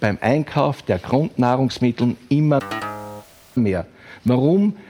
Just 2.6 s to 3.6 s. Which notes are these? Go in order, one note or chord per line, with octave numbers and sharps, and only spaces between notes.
G2
A2
G#2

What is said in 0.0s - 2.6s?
beim Einkauf der Grundnahrungsmittel immer